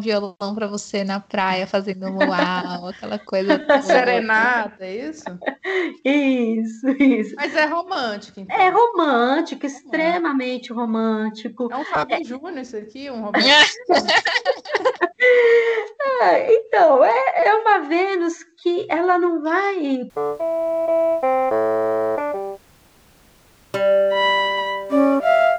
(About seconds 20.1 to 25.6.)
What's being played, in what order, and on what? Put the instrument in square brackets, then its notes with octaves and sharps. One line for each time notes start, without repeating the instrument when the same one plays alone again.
[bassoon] D3
E4
E4
C4
A2
D4
G3
[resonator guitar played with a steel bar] G3
[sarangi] B5
[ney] C#4 [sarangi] D5
[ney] E5 [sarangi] F5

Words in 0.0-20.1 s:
violão para você na praia, fazendo um luau, aquela coisa. Serenata, é isso? Isso, isso. Mas é romântico, então. É romântico, extremamente romântico. É um Fábio é... Júnior isso aqui, um romântico. ah, então, é, é uma Vênus que ela não vai